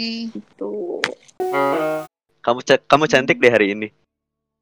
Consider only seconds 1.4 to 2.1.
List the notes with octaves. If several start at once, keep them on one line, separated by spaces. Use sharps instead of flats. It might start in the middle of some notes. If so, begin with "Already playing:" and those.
Already playing: F#4
C#3
E3
D#3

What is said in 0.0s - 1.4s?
gitu